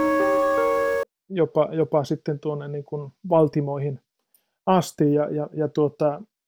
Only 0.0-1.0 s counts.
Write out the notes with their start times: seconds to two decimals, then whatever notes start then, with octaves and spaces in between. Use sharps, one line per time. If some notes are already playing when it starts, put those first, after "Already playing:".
Already playing: D#4 C#5
0.20 G4
0.58 A#4